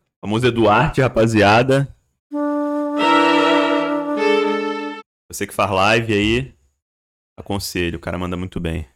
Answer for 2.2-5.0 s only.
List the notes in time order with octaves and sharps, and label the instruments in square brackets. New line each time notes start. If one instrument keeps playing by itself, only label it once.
[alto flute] D4
[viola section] E3 A#4 E5
G#3 A4
A4